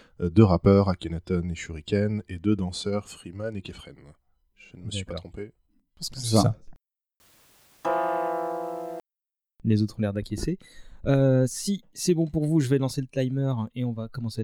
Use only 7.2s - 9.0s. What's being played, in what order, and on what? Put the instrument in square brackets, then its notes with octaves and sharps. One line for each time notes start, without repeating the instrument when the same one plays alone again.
[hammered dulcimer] E3 F3 A5 A#5